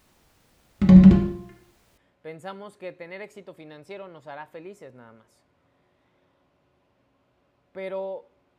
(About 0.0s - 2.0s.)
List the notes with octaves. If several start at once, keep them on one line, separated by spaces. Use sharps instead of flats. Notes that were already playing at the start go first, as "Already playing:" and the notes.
G3
F#3
F4
G3
F4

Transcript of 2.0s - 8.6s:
Pensamos que tener éxito financiero nos hará felices nada más. Pero,